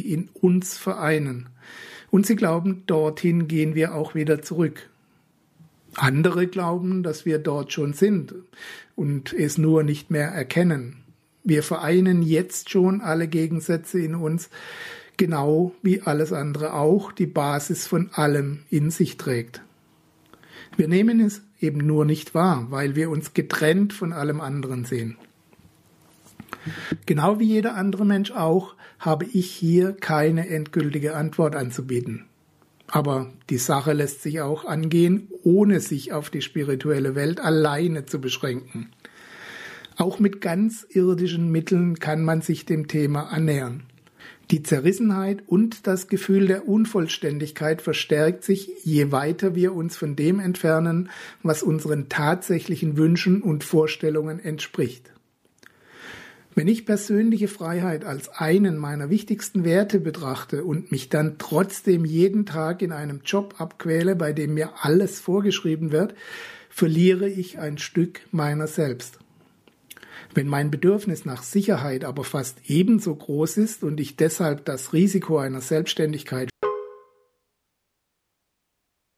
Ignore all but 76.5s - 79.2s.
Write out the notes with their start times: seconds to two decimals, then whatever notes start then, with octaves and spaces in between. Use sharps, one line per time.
76.63 G#4 B4 C6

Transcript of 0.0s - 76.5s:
in uns vereinen. Und sie glauben, dorthin gehen wir auch wieder zurück. Andere glauben, dass wir dort schon sind und es nur nicht mehr erkennen. Wir vereinen jetzt schon alle Gegensätze in uns, genau wie alles andere auch die Basis von allem in sich trägt. Wir nehmen es eben nur nicht wahr, weil wir uns getrennt von allem anderen sehen. Genau wie jeder andere Mensch auch, habe ich hier keine endgültige Antwort anzubieten. Aber die Sache lässt sich auch angehen, ohne sich auf die spirituelle Welt alleine zu beschränken. Auch mit ganz irdischen Mitteln kann man sich dem Thema annähern. Die Zerrissenheit und das Gefühl der Unvollständigkeit verstärkt sich, je weiter wir uns von dem entfernen, was unseren tatsächlichen Wünschen und Vorstellungen entspricht. Wenn ich persönliche Freiheit als einen meiner wichtigsten Werte betrachte und mich dann trotzdem jeden Tag in einem Job abquäle, bei dem mir alles vorgeschrieben wird, verliere ich ein Stück meiner selbst. Wenn mein Bedürfnis nach Sicherheit aber fast ebenso groß ist und ich deshalb das Risiko einer Selbstständigkeit